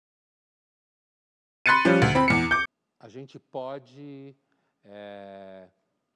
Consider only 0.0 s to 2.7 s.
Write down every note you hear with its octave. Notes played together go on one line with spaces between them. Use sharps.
B5 C6 F#6 A6 C#7 D#7
F3 G3 C#4
D2
C4 B5
E2 C#7
D6 G6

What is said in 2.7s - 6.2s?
a gente pode é,